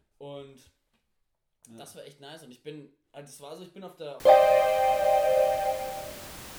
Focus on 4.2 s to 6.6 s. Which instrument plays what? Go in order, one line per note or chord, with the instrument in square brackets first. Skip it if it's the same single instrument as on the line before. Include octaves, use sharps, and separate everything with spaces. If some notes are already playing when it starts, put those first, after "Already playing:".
[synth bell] C5 D5 D#5 G5